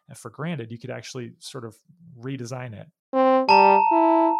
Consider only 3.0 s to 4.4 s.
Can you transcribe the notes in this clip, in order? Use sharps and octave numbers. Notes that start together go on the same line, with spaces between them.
C4
G3 A5 A#5
E4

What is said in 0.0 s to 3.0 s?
for granted. You could actually sort of redesign it.